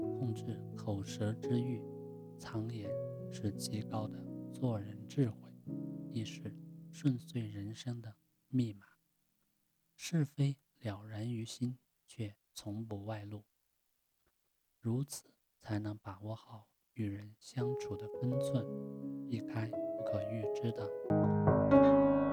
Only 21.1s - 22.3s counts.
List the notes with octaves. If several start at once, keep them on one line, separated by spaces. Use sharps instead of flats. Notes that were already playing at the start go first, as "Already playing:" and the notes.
Already playing: G#2 D#3
G#2
G#1
C#4